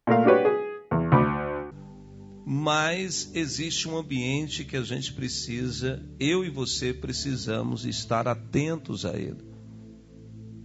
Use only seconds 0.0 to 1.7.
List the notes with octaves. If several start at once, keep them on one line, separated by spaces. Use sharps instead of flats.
A#2 A3 A#4 F5
D4 F#4 G4 B4 C#5
G#4
E2
D2 B5 D6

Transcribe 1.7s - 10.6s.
Mas existe um ambiente que a gente precisa, eu e você precisamos estar atentos a ele.